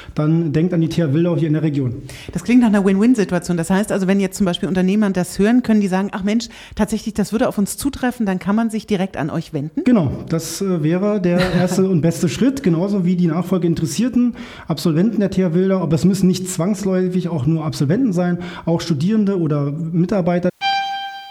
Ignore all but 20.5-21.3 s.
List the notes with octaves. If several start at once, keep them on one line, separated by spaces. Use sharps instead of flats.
G5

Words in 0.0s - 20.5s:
dann denkt an die TH Wildau hier in der Region. Das klingt nach einer Win-Win-Situation. Das heißt also, wenn jetzt zum Beispiel Unternehmer das hören, können die sagen, ach Mensch, tatsächlich, das würde auf uns zutreffen, dann kann man sich direkt an euch wenden? Genau, das äh, wäre der erste und beste Schritt, genauso wie die Nachfolgeinteressierten, Absolventen der TH Wildau, aber es müssen nicht zwangsläufig auch nur Absolventen sein, auch Studierende oder Mitarbeiter